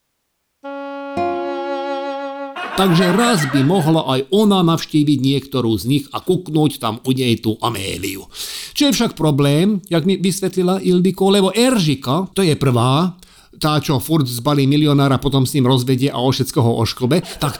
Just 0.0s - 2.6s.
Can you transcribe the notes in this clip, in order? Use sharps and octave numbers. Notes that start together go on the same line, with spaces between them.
C#4
F4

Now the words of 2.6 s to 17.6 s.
takže raz by mohla aj ona navštíviť niektorú z nich a kuknúť tam u nej tú Améliu. Čo je však problém, jak mi vysvetlila Ildiko, lebo Eržika, to je prvá, tá, čo furt zbalí milionára, potom s ním rozvedie a o všetko ho ošklbe, tak